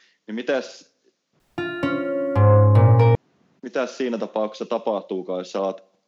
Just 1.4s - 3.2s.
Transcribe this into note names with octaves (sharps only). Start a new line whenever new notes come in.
F4
C#4
G#2
A#2
A#4